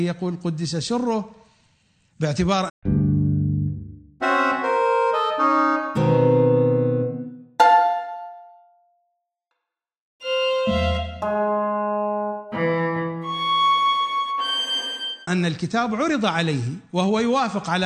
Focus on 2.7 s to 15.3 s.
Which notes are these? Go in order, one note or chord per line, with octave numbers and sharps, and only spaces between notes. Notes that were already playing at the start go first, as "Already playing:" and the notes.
D2 G2
C4 C#4 F#4 C5 E5 F#5
A#4 C5
A4 D#5
C#4 D#4
B2 D#3 B3 C4
F5 A5
C5 F6
E2 F#3 A3 E5 F5
G#3
E3
C#6
G6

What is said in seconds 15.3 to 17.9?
أن الكتاب عرض عليه وهو يوافق على